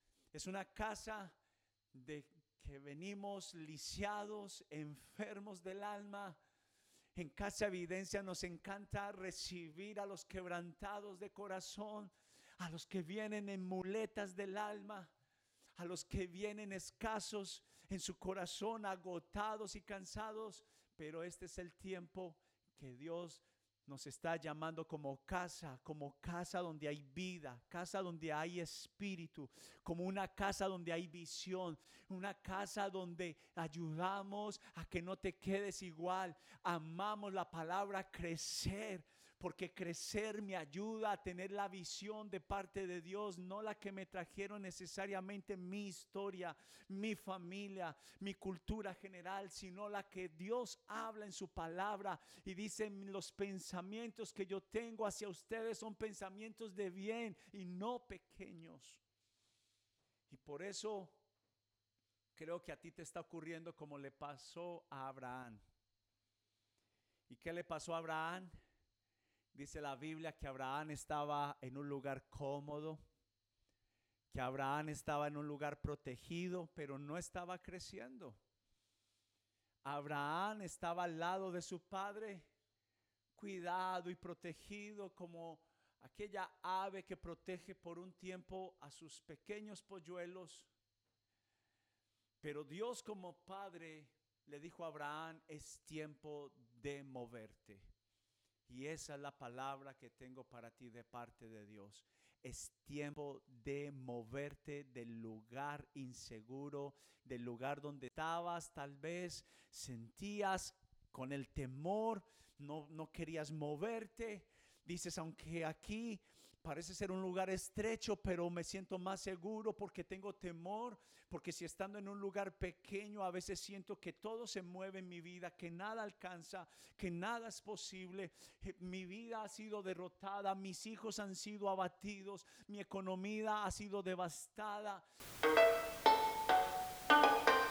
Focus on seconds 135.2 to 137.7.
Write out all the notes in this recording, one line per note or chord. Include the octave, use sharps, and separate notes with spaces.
D#3
E5
A4
F#3
D4
G#5
C4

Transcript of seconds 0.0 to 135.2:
es una casa de que venimos lisiados, enfermos del alma. En Casa Evidencia nos encanta recibir a los quebrantados de corazón, a los que vienen en muletas del alma, a los que vienen escasos en su corazón, agotados y cansados. Pero este es el tiempo que Dios nos está llamando como casa, como casa donde hay vida, casa donde hay espíritu, como una casa donde hay visión, una casa donde ayudamos a que no te quedes igual, amamos la palabra crecer, porque crecer me ayuda a tener la visión de parte de Dios, no la que me trajeron necesariamente mi historia, mi familia, mi cultura general, sino la que Dios habla en su palabra y dice los pensamientos que yo tengo hacia ustedes son pensamientos de bien y no pequeños. Y por eso creo que a ti te está ocurriendo como le pasó a Abraham. ¿Y qué le pasó a Abraham? Dice la Biblia que Abraham estaba en un lugar cómodo, que Abraham estaba en un lugar protegido, pero no estaba creciendo. Abraham estaba al lado de su padre, cuidado y protegido como aquella ave que protege por un tiempo a sus pequeños polluelos. Pero Dios como padre le dijo a Abraham, es tiempo de moverte. Y esa es la palabra que tengo para ti de parte de Dios. Es tiempo de moverte del lugar inseguro, del lugar donde estabas, tal vez sentías con el temor, no, no querías moverte. Dices, aunque aquí Parece ser un lugar estrecho, pero me siento más seguro porque tengo temor, porque si estando en un lugar pequeño a veces siento que todo se mueve en mi vida, que nada alcanza, que nada es posible. Mi vida ha sido derrotada, mis hijos han sido abatidos, mi economía ha sido devastada,